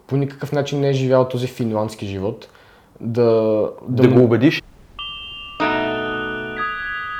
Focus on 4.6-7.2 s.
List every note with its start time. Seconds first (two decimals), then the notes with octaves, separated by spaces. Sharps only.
4.99 D6 F7 G7
5.60 B2 A3 D#4 D#6 F#6 D7
6.57 D#6 G#6 B6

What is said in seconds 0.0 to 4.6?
по никакъв начин не е живял този финландски живот, да, Да, му, го убедиш